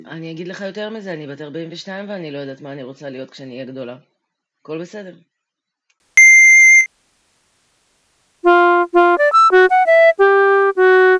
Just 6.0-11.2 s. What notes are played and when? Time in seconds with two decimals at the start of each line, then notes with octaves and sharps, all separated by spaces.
6.17 C7
8.44 F4
8.94 F4
9.18 D5
9.33 E6
9.51 F#4
9.70 F#5
9.86 E5
10.19 G4
10.76 F#4